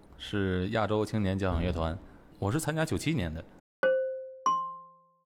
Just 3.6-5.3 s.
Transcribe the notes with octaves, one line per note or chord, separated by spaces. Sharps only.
C5
C6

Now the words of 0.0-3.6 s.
是亚洲青年交响乐团。我是参加九七年的，